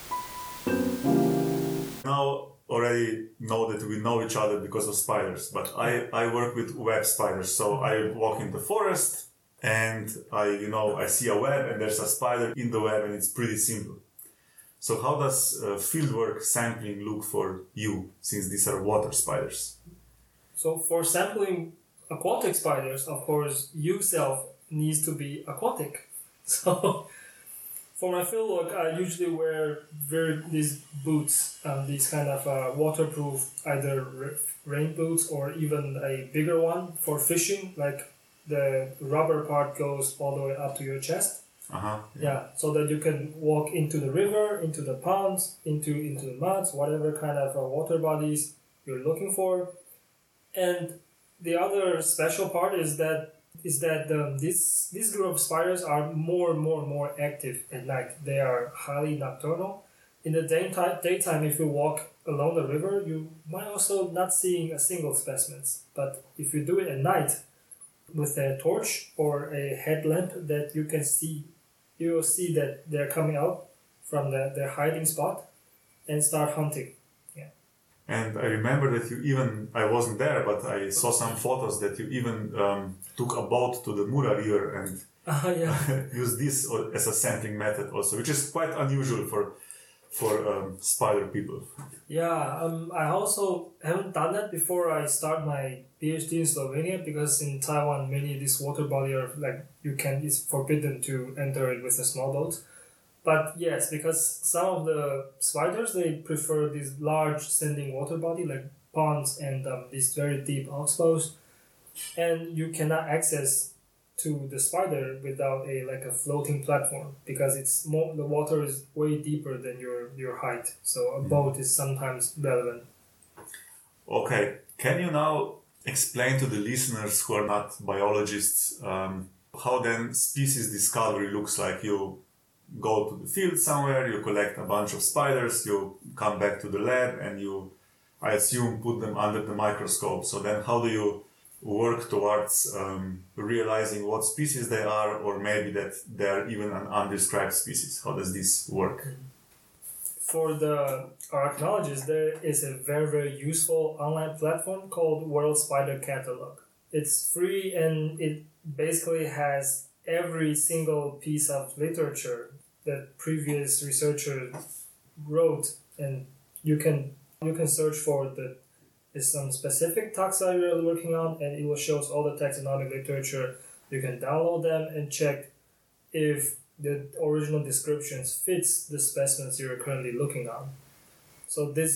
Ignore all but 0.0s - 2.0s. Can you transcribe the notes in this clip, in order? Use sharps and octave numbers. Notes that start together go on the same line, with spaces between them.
B5
F#2 B3 C4 G6 E7
C#3 E3 F3 G3 A#3